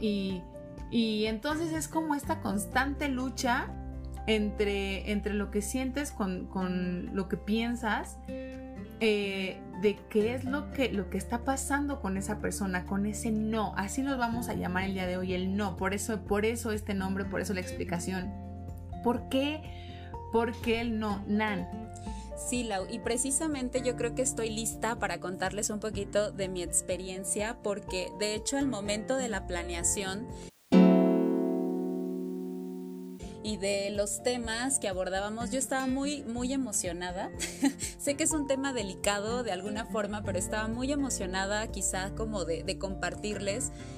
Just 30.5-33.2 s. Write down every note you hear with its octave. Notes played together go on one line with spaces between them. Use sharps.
F#3 A3 C4 E4